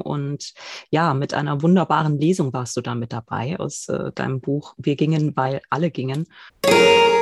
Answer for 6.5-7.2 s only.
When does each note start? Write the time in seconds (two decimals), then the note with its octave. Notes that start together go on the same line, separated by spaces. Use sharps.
6.64 C#5
6.67 G#4
6.71 A#4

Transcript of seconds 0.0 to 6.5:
Und ja, mit einer wunderbaren Lesung warst du da mit dabei aus äh, deinem Buch Wir gingen, weil alle gingen.